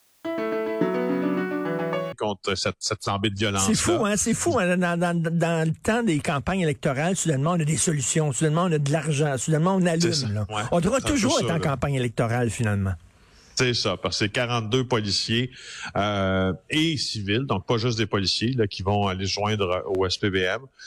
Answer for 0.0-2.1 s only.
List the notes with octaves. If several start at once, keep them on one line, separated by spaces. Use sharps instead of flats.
E4
A3
A3
E4
F#3
B3
C#3
D4
F#4
D4
E3
E3
C#5